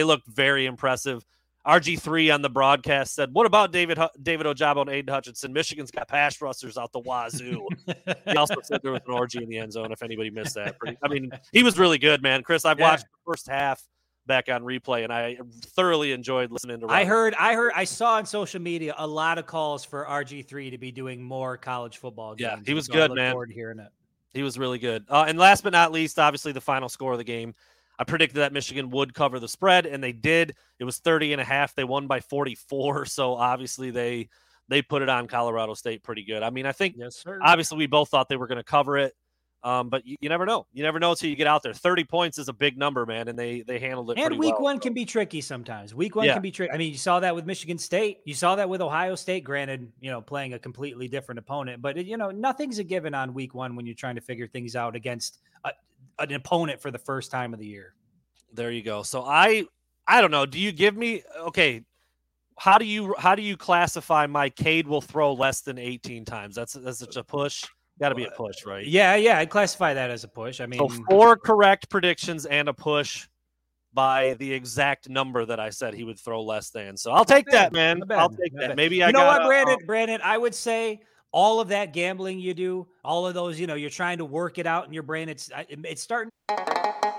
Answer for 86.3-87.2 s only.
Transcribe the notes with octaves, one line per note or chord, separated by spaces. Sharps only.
G#3
F#3
D#3
F#3
F3
G#3
G#3